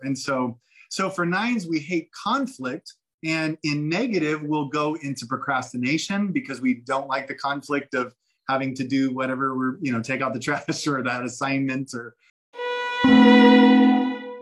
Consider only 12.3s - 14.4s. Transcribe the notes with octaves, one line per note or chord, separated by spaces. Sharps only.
B4
A3 C4